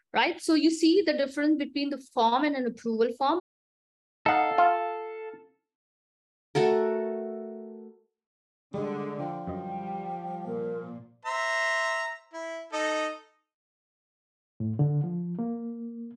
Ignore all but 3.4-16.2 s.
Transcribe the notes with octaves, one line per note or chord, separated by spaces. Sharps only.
D#4 A4 F5 F#5
F4
A3 F#4 A4 A#4
D3 G3 G#3
F3 G5
F#2 G3 D#5
A#2 A#4
C5 E5 A#5
E4
D#4 A4 D#5
A2
D3
F3
A#3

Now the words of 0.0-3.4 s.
right? So you see the difference between the form and an approval form.